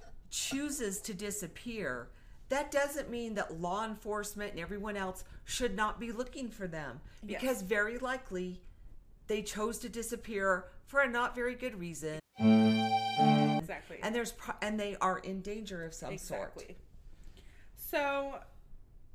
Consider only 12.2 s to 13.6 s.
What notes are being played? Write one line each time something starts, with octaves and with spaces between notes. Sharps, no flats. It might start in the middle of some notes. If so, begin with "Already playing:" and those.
A2 A3 G5
D3 A3